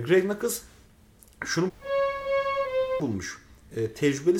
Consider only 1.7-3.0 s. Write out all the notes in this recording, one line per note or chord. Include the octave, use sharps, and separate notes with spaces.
C#5
C#5
C5